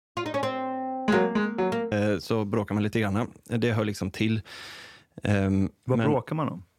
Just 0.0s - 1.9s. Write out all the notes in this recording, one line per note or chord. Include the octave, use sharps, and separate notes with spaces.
F4
D#4
C#4
C4
G#3
F#3 A#3
G#3
F#3
A#3